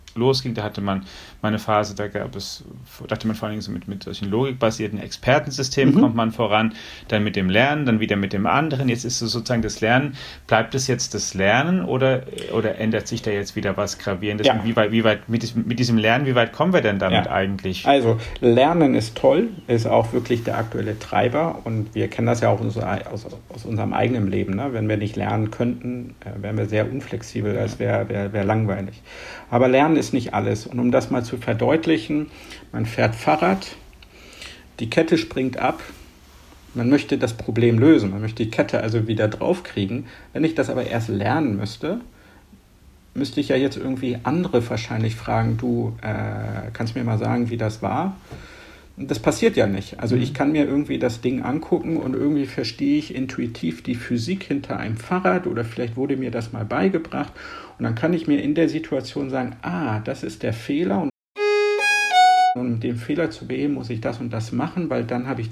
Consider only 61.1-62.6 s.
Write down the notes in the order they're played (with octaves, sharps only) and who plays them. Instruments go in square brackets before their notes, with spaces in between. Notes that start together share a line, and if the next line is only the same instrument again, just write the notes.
[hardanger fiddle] G#4
G#5
F#5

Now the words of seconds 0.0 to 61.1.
losging. Da hatte man mal eine Phase, da gab es, dachte man vor allem so mit, mit solchen logikbasierten Expertensystemen mhm. kommt man voran, dann mit dem Lernen, dann wieder mit dem anderen. Jetzt ist es sozusagen das Lernen. Bleibt es jetzt das Lernen oder, oder ändert sich da jetzt wieder was Gravierendes? Ja. wie weit, wie weit mit, diesem, mit diesem Lernen, wie weit kommen wir denn damit ja. eigentlich? Also, Lernen ist toll, ist auch wirklich der aktuelle Treiber und wir kennen das ja auch aus, aus, aus unserem eigenen Leben. Ne? Wenn wir nicht lernen könnten, äh, wären wir sehr unflexibel, das wäre wär, wär langweilig. Aber Lernen ist nicht alles. Und um das mal zu verdeutlichen, man fährt Fahrrad, die Kette springt ab, man möchte das Problem lösen, man möchte die Kette also wieder draufkriegen. Wenn ich das aber erst lernen müsste, müsste ich ja jetzt irgendwie andere wahrscheinlich fragen, du äh, kannst mir mal sagen, wie das war. Das passiert ja nicht. Also ich mhm. kann mir irgendwie das Ding angucken und irgendwie verstehe ich intuitiv die Physik hinter einem Fahrrad oder vielleicht wurde mir das mal beigebracht und dann kann ich mir in der Situation sagen, ah, das ist der Fehler und